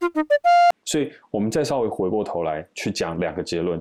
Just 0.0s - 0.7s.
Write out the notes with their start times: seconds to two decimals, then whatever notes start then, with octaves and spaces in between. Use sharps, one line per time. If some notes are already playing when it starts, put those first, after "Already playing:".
0.01 F4
0.15 D#4
0.30 D5
0.44 F5